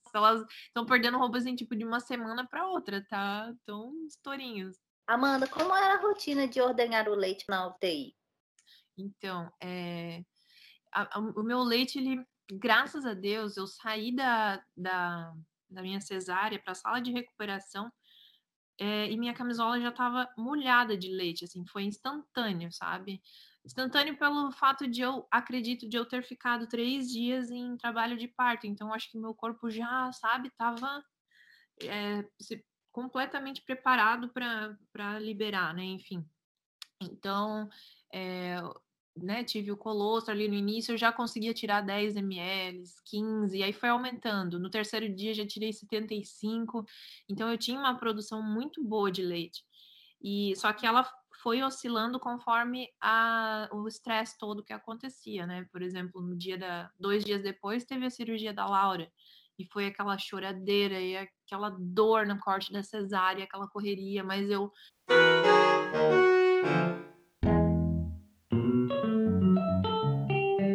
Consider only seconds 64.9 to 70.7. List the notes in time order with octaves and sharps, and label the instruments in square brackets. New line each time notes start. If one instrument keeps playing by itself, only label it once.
[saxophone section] E3 F#4 A#4 B4
D#3 F#3 G#4
D#2 D#3
F#4
B2 D3 E3 F3
[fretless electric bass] E2 G#3
[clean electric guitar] A#2
B2
C#5
A3
F#2
F#3
E5
F#2
A4
C#2
G4
G3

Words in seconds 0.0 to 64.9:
Elas estão perdendo roupas assim, tipo, de uma semana para outra, tá? Tão estourinhos. Amanda, como era a rotina de ordenhar o leite na UTI? Então, é, a, a, o meu leite, ele, graças a Deus, eu saí da, da da minha cesárea para a sala de recuperação é, e minha camisola já estava molhada de leite, assim, foi instantâneo, sabe? Instantâneo pelo fato de eu, acredito, de eu ter ficado três dias em trabalho de parto, então acho que meu corpo já, sabe, estava é, completamente preparado para liberar, né, enfim. Então, é, né, tive o colostro ali no início, eu já conseguia tirar 10 ml, 15, e aí foi aumentando. No terceiro dia já tirei 75, então eu tinha uma produção muito boa de leite. E só que ela foi oscilando conforme a, o estresse todo que acontecia, né? Por exemplo, no dia da dois dias depois teve a cirurgia da Laura e foi aquela choradeira e aquela dor no corte da cesárea, aquela correria, mas eu